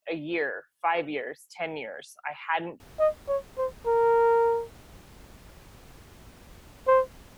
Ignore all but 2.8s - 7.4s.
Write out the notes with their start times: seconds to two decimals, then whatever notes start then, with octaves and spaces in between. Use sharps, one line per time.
2.99 D#5
3.28 C#5
3.58 C5
3.86 A#4
6.87 C5